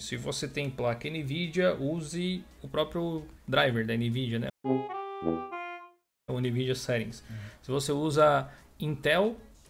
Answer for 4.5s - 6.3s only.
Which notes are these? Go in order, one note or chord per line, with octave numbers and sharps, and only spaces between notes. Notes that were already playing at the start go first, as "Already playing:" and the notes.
C3 G#4
F#4
G4
E2
F4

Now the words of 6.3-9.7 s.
o NVIDIA Settings. Uhum. Se você usa Intel,